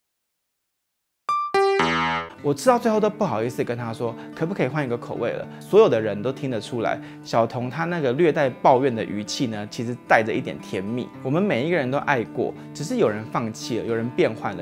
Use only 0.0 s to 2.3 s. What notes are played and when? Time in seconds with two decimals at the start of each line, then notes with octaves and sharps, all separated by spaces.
1.29 D6
1.54 G4
1.79 E2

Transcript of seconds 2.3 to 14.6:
我吃到最后都不好意思跟他说，可不可以换一个口味了？所有的人都听得出来，小童他那个略带抱怨的语气呢，其实带着一点甜蜜。我们每一个人都爱过，只是有人放弃了，有人变换了。